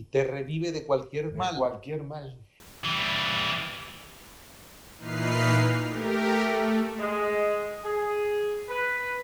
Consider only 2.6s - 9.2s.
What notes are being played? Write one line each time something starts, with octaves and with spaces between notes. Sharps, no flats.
E3 G3
A#2 E3 D#4 B4 F6 C7
A3 G4 A#4
A3
G#3
G#4
B4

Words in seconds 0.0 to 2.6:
te revive de cualquier De mal. cualquier mal.